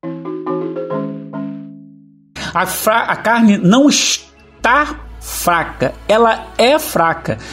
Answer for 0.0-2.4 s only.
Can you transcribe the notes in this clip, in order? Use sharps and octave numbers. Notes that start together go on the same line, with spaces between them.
E3 C4 E4
D#4 F#4
E3 C4 D#4 F#4
E4 G#4
G#4 C5
D#3 G#3 C#4 G#4 C5
D#3 G#3 C#4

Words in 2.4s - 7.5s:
A, a carne não está fraca, ela é fraca.